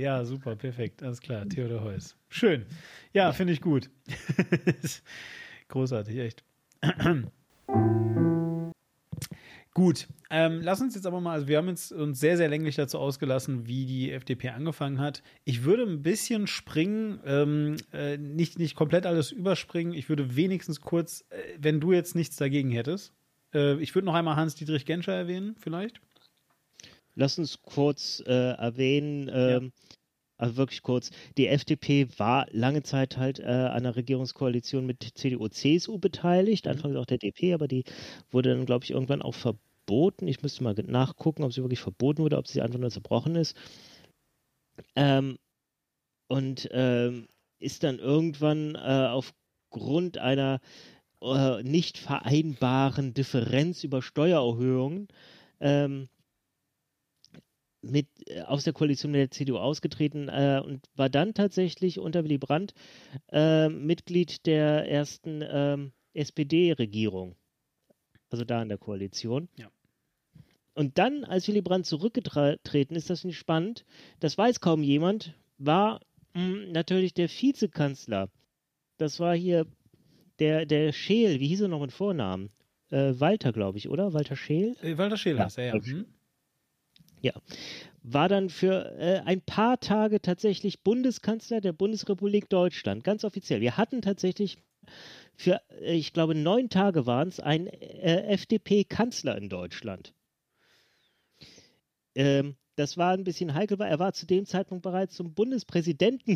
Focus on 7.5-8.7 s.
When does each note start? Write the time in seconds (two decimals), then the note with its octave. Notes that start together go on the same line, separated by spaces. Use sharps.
7.69 G4
7.73 A2 F4
8.16 E3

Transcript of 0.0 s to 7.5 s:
Ja, super, perfekt. Alles klar. Theodor Heuss. Schön. Ja, finde ich gut. großartig, echt.